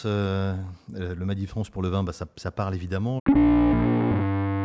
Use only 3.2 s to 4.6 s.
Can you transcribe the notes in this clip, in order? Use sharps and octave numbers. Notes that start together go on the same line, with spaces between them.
C#4
A#1 D4
A#2
G2